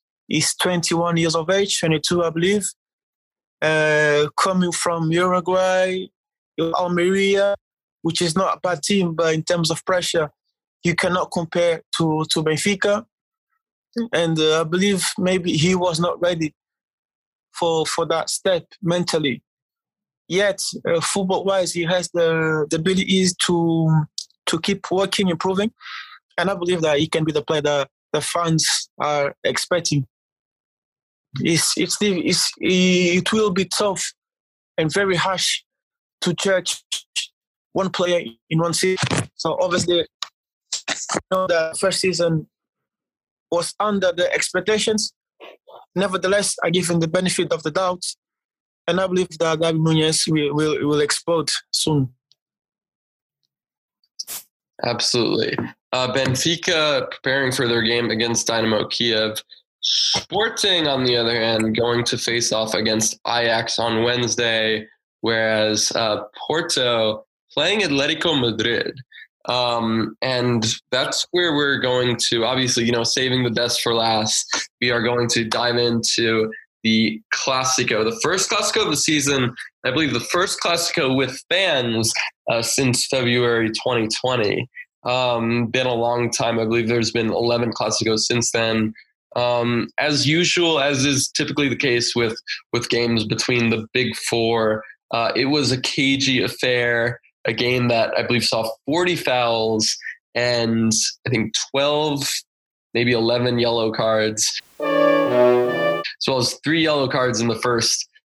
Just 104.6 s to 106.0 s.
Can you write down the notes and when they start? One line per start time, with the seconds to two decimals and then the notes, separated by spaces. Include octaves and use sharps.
104.80 E3 D4 A4 C#5 D5
105.25 B2
105.64 C#3 E3 F4 D5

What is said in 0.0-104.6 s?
He's 21 years of age, 22, I believe, uh, coming from Uruguay, Almeria, which is not a bad team, but in terms of pressure, you cannot compare to, to Benfica. And uh, I believe maybe he was not ready for, for that step mentally. Yet, uh, football wise, he has the, the ability to, to keep working, improving. And I believe that he can be the player that the fans are expecting. It's, it's, it's, it will be tough and very harsh to judge one player in one season. So obviously, you know, the first season was under the expectations. Nevertheless, I give him the benefit of the doubt, and I believe that David Núñez will, will, will explode soon. Absolutely. Uh, Benfica preparing for their game against Dynamo Kiev. Sporting, on the other hand, going to face off against Ajax on Wednesday, whereas uh, Porto playing Atletico Madrid. Um, and that's where we're going to, obviously, you know, saving the best for last. We are going to dive into the Classico, the first Classico of the season. I believe the first Classico with fans uh, since February 2020. Um, been a long time. I believe there's been 11 Classicos since then. Um, as usual, as is typically the case with with games between the big four, uh, it was a cagey affair. A game that I believe saw 40 fouls and I think 12, maybe 11 yellow cards,